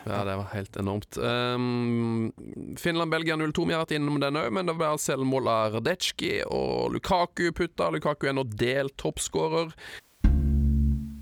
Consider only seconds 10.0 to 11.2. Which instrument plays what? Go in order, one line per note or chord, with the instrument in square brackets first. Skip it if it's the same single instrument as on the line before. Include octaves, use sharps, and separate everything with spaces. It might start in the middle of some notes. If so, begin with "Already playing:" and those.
[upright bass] C#2 A3